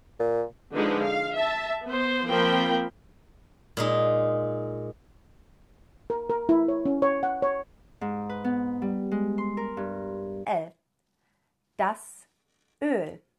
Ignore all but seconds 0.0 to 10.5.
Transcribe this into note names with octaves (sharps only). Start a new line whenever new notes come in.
A#2
D3 F3 G#3 D#4 B4
F5
E5 A5
B3 C5
F3 A#3 C4 A#4 G5 B5
A#2 G#3 D#4
A#4
A#4
E4
C#5
C#4
C#5
F#5
C#5
G#2
B4
B3
G3
G#3
C6
A#4
G2